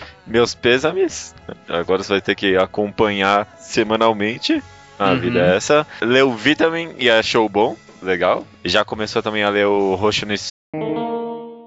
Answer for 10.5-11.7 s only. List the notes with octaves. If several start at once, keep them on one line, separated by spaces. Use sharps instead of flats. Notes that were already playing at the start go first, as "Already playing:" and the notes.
D#3
A3
D#3
A#3